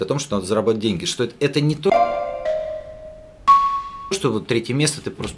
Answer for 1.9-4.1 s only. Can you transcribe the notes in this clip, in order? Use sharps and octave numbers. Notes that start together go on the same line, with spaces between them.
C5 D5 F5
D#5
C#6